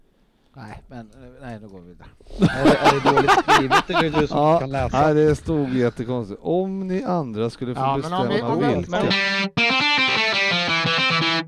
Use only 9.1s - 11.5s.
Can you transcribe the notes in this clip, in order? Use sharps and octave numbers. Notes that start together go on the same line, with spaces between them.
G3
A#3
C4
D4
C4
G3
A3
G3
F3
E3
E3
C4
E3
E3